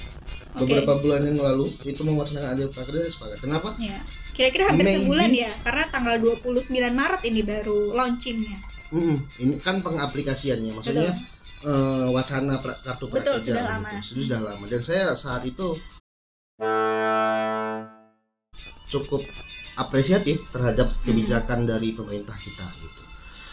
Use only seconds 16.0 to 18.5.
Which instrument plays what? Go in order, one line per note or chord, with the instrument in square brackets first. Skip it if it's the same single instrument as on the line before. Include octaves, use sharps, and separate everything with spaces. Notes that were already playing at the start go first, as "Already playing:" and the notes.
[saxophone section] A2 A3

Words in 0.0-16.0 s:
Oke. Beberapa bulan yang lalu itu mewacanakan adanya prakerja saya sepakat. Kenapa? Ya. Kira-kira hampir Maybe- sebulan ya, karena tanggal 29 Maret ini baru launchingnya. Mm-mm, ini kan pengaplikasiannya, maksudnya eh, wacana pra- kartu Betul, prakerja. sudah gitu. lama. Sudah, sudah lama. Dan saya saat itu